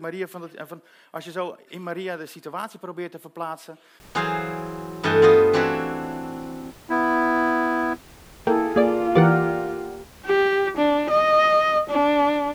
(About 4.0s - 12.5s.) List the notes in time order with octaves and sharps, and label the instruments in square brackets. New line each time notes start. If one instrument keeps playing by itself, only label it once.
[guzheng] E3 F#3 G#4 C5 F5
G2 E3 A3 A4 D#5 G5
B3 F4 C5 D#5
E3 C4 D4 F#4 C#5 E5
[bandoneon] B3 E4
[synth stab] A#3 [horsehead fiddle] E4 G#4 [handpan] A4 [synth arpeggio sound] G5
[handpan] A#3 [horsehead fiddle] F4 [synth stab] G#4 D5
[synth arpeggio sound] E3 A#3 [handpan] G4 A#4 [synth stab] D5 F#5
[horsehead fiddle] G4
D4
D#5
D4